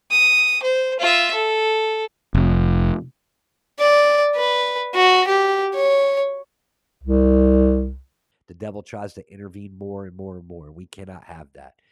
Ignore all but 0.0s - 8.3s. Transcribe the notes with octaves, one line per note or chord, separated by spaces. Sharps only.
D#6
C5
F4 E5
A4
F1
D5
B4
F#4
G4
C#5
C2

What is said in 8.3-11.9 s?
the devil tries to intervene more and more and more. And we cannot have that.